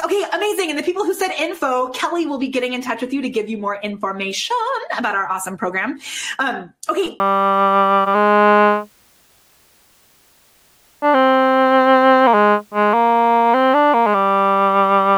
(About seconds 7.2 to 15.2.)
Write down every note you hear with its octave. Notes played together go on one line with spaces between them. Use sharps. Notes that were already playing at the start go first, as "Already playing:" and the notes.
Already playing: G3
G3
G#3
D4
C4
A#3
G#3
G#3
A#3
C4
D4
A#3
G#3
G3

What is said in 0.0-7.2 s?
Okay. Amazing. And the people who said info, Kelly will be getting in touch with you to give you more information about our awesome program. Um, okay.